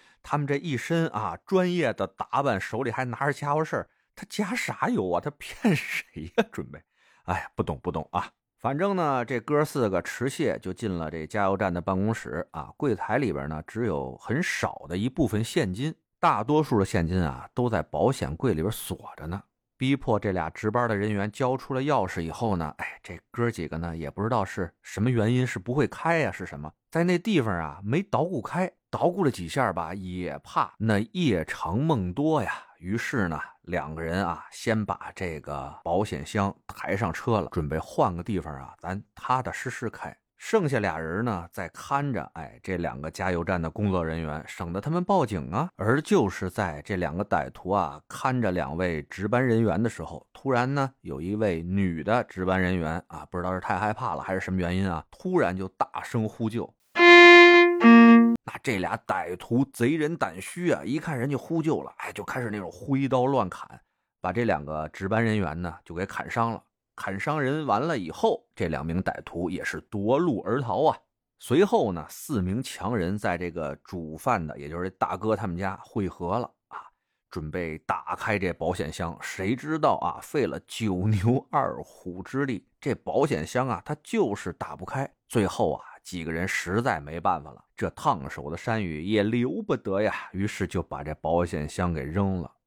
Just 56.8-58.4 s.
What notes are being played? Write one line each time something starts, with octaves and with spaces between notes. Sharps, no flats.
F4
A#3